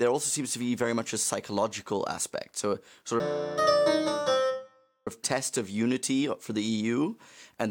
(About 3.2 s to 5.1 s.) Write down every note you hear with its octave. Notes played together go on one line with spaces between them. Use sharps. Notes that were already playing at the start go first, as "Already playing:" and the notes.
Already playing: F2 D3 D5
D#5
D5
D#4
D4
C4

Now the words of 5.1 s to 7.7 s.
of test of unity for the EU, and